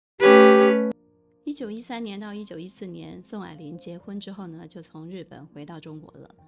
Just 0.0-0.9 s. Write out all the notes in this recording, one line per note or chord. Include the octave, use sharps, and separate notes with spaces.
A3 C#4 G4 B4